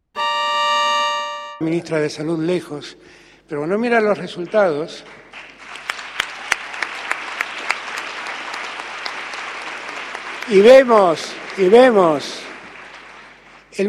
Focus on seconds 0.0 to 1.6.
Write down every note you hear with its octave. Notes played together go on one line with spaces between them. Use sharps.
D5 A#5